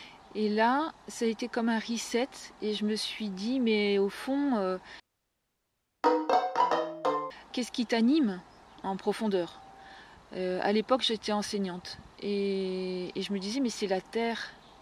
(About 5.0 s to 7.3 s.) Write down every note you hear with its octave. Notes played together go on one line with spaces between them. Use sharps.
D#4 B4
C5 F#5
F3 A#5 B5
E3 D#5
D3 C5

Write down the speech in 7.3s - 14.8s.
qu'est-ce qui t'anime en profondeur? Euh, À l'époque, j'étais enseignante et, je me disais, mais c'est la terre,